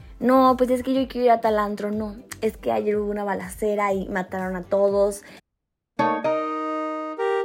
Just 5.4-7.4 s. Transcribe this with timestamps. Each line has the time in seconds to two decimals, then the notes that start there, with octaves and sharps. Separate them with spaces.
5.99 A3 A#3 D#4 C#5
6.24 D#4 A#4 D#5
7.18 G4 A#4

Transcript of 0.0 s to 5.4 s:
No, pues es que yo quiero ir a tal antro. No, es que ayer hubo una balacera y mataron a todos.